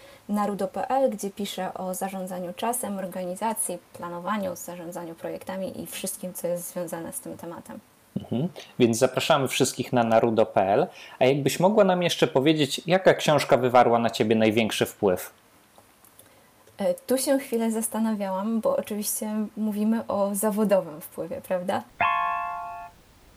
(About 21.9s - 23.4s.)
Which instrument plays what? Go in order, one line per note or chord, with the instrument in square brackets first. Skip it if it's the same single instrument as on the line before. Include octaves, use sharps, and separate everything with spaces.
[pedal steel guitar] F5 G#5 A5 C6 C#6